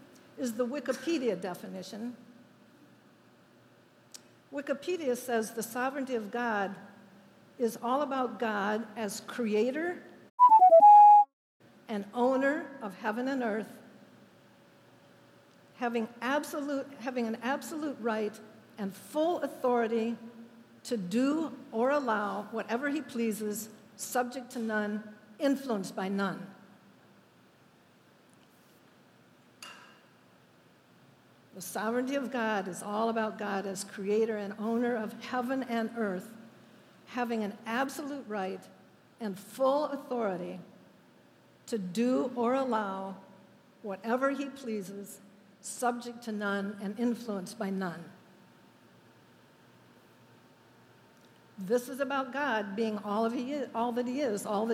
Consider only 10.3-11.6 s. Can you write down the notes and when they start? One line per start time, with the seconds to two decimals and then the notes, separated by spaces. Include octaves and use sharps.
10.40 B5
10.50 A5
10.61 F#5
10.71 E5
10.81 G#5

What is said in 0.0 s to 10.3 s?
is the Wikipedia definition. Wikipedia says the sovereignty of God is all about God as creator